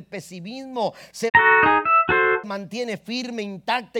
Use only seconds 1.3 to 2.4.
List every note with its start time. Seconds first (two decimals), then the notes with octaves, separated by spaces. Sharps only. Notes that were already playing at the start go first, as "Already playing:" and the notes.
1.35 F#4 A4 A#5
1.63 D#4 G#4
1.85 E5
2.09 F#4 A4 C5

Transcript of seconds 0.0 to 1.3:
pesimismo. Se